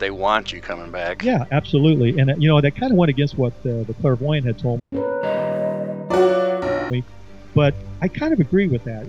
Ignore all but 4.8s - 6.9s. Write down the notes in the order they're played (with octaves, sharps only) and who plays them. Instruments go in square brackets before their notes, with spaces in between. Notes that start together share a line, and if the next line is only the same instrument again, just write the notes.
[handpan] C#4 A#4 B4
[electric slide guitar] D#3 G3 A#5 [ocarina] D#5
[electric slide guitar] F#3 [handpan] F4 [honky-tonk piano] F#4 D5 [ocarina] C#5
[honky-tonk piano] B1 [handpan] D4